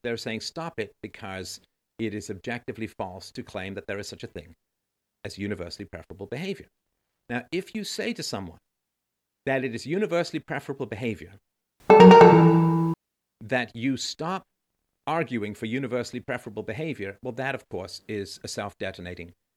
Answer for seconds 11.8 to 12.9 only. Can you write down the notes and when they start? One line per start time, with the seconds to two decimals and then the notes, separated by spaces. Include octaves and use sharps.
11.90 G3 A4
12.00 F#3 A#4
12.11 A#4
12.21 F3 A4
12.32 E3